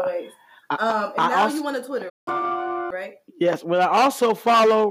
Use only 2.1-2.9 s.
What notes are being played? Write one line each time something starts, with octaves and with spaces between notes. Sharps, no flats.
F4 D5 F#5